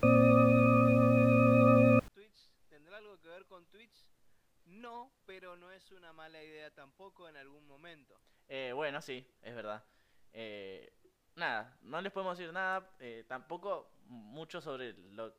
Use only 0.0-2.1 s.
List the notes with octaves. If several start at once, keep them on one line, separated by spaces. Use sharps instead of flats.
A#2 C4 D5 D#6